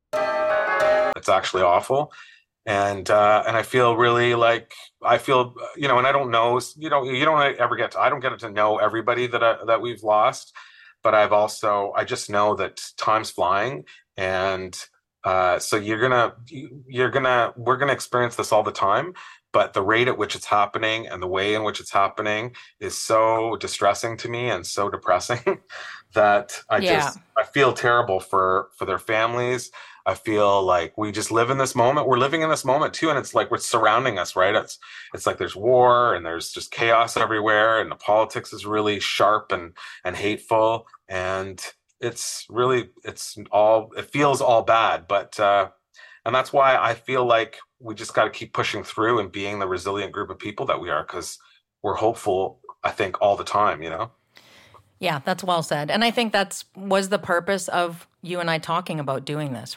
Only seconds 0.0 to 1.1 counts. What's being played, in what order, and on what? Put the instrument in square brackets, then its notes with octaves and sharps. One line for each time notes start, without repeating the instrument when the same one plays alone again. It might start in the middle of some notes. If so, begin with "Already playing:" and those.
[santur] A3 G4 [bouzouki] E4 D#5
[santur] G#3 C#5 F#5
F#3 G#4
[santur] C4 [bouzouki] D#4 G#4 D5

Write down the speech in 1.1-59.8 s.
It's actually awful, and uh, and I feel really like I feel you know, and I don't know you know you don't ever get to I don't get to know everybody that I, that we've lost, but I've also I just know that time's flying and. Uh, so you're gonna you're gonna we're gonna experience this all the time but the rate at which it's happening and the way in which it's happening is so distressing to me and so depressing that I yeah. just I feel terrible for for their families. I feel like we just live in this moment. We're living in this moment too, and it's like we're surrounding us, right? It's it's like there's war and there's just chaos everywhere, and the politics is really sharp and and hateful, and it's really it's all it feels all bad, but uh, and that's why I feel like we just got to keep pushing through and being the resilient group of people that we are because we're hopeful i think all the time you know? Yeah that's well said. And i think that's was the purpose of you and i talking about doing this